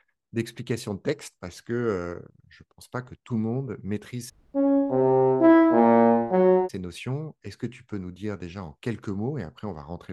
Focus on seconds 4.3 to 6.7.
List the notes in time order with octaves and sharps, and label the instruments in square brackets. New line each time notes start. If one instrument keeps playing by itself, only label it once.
[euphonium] C#4
C3
E4
A#2
F#3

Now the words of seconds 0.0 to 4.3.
d'explication de texte parce que euh, je ne pense pas que tout le monde maîtrise